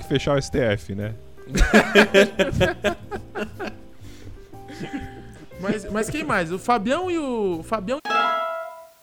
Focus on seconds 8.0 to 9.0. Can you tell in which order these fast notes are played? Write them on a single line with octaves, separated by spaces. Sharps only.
G#5 E5 F5 B5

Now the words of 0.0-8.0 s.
que fechar o STF, né? mas, mas quem mais? O Fabião e o Fabião